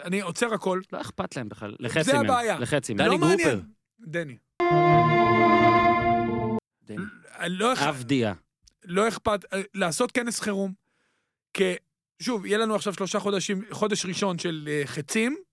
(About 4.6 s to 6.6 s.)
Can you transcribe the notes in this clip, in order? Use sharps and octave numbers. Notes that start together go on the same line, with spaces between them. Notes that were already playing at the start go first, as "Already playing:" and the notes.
Already playing: F4
D#3
A#2
A3
D#4
A#2
A#2
A#2
A3